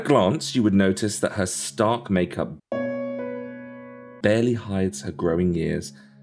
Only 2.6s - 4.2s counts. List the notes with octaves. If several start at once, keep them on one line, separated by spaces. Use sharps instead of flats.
B2 C#5
B4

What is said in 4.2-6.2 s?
barely hides her growing years,